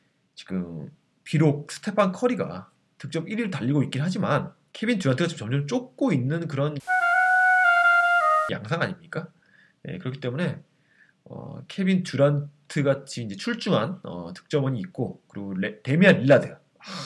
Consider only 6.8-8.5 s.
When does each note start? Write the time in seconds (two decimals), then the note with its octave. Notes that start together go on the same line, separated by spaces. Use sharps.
6.88 F#5
7.01 F5
7.13 F#5
7.64 F5
7.83 F5
8.02 F5
8.21 D#5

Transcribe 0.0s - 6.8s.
지금 비록 스테판 커리가 득점 1위를 달리고 있긴 하지만 케빈 듀란트가 지금 점점 쫓고 있는 그런